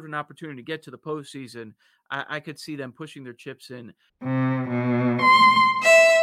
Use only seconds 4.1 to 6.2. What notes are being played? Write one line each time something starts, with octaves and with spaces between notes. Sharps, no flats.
C3
B2
C6
E5